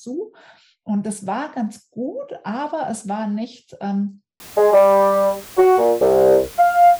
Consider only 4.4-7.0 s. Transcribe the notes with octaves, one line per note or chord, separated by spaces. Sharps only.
G#3
G3
F#4
A#2
C2
F5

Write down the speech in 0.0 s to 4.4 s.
du. Und das war ganz gut, aber es war nicht, ähm,